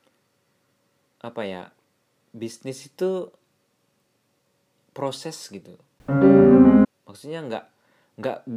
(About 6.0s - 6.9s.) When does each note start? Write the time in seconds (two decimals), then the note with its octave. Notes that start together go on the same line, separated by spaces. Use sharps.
6.08 C#3
6.21 G3
6.36 E2
6.51 C4
6.65 G#3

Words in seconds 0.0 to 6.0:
apa ya bisnis itu proses gitu.